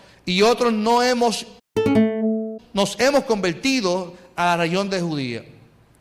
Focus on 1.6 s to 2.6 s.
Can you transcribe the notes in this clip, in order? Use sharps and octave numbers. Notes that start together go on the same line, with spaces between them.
A4
C#4
A3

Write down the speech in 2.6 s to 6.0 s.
nos hemos convertido a la región de Judía.